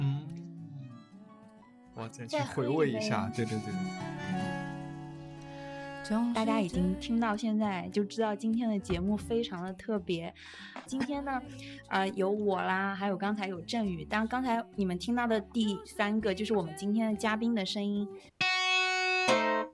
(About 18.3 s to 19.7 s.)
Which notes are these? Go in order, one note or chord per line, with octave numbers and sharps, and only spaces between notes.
F#4
A3 D#4 C5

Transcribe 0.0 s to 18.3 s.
嗯，我再去回味一下。对对对，大家已经听到现在就知道今天的节目非常的特别。今天呢，呃，有我啦，还有刚才有振宇。当，刚才你们听到的第三个就是我们今天的嘉宾的声音，